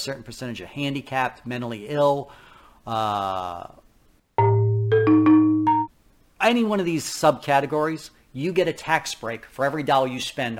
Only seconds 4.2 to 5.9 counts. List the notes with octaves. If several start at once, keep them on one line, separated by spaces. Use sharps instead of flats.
A2
A4
D#4
D#4
A#5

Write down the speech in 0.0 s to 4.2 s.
certain percentage of handicapped, mentally ill, uh,